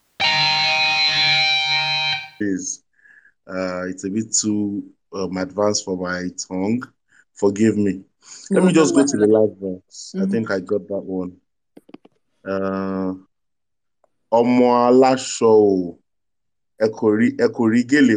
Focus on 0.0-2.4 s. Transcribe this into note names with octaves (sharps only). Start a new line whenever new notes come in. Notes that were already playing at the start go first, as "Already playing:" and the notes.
G5 A#5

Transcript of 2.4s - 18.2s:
is. Uh, it's a bit too um, advanced for my tongue. Forgive me. Let No, me no just go to the last verse. I Mhm. think I got that one. Uh, ọmọ aláṣọ o, ẹ kò rí ẹ kò rí gèlè